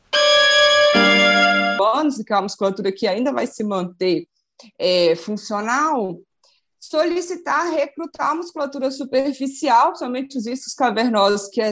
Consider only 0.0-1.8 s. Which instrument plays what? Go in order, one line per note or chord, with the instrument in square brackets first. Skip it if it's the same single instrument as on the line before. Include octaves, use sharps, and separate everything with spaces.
[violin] C#5 G#6 [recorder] D5
[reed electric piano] G3 A#3 D4 [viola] F5 [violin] G#6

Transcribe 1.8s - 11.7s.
ânus, que é uma musculatura que ainda vai se manter é, funcional, solicitar recrutar a musculatura superficial, somente os iscos cavernosos, que é